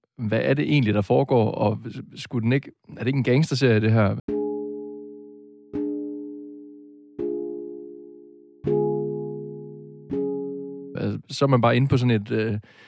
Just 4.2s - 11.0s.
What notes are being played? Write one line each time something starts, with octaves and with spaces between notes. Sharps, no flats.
A3 D4 G#4
A3 D4 G#4
A3 D4 F4 G#4
D3 G#3 B3 F4 G#4
F#3 C#4 G#4